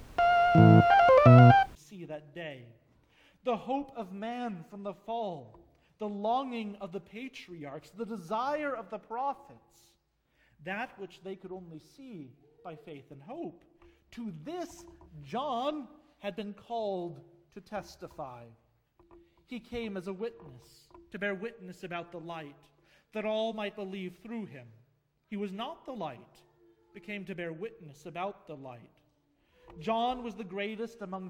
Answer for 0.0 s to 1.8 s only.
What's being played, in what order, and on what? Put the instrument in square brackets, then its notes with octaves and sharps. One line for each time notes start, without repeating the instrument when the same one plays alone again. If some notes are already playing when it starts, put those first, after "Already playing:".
[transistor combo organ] F5
A2 E3
G5
F5
C5
D5
B2 E5
F5
G5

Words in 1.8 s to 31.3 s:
see that day. The hope of man from the fall, the longing of the patriarchs, the desire of the prophets, that which they could only see by faith and hope. To this, John had been called to testify. He came as a witness, to bear witness about the light, that all might believe through him. He was not the light, but came to bear witness about the light. John was the greatest among